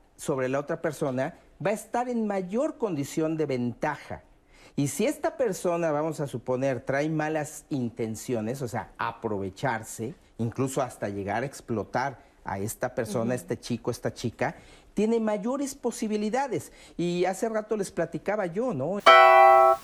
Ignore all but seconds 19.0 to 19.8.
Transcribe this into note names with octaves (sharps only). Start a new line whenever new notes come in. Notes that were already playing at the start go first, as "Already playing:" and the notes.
F#4 B4 E5 G5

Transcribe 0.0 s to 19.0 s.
sobre la otra persona, va a estar en mayor condición de ventaja. Y si esta persona, vamos a suponer, trae malas intenciones, o sea, aprovecharse, incluso hasta llegar a explotar a esta persona, este chico, esta chica, tiene mayores posibilidades. Y hace rato les platicaba yo, ¿no?